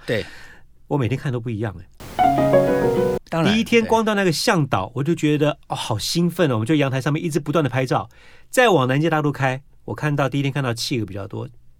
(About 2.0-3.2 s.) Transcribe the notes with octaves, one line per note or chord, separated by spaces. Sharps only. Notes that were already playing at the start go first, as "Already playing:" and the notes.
F#5
C#3 F5
C#3 D#5
F#3 C#5
C#3 B4
B2 A#4
F#3 B4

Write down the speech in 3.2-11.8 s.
当然，第一天光到那个向导，我就觉得哦，好兴奋哦！我们就阳台上面一直不断的拍照。再往南极大陆开，我看到第一天看到企鹅比较多，